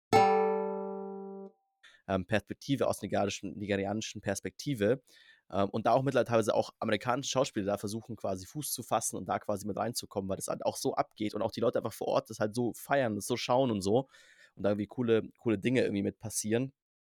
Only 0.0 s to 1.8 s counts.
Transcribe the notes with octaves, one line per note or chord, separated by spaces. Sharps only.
G3 A4 F#5 G5 B5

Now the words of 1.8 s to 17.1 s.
ähm, Perspektive, aus nigerianischen, nigerianischen Perspektive. Ähm, und da auch mittlerweile teilweise auch amerikanische Schauspieler da versuchen, quasi Fuß zu fassen und da quasi mit reinzukommen, weil das halt auch so abgeht und auch die Leute einfach vor Ort das halt so feiern, das so schauen und so. Und da irgendwie coole, coole Dinge irgendwie mit passieren.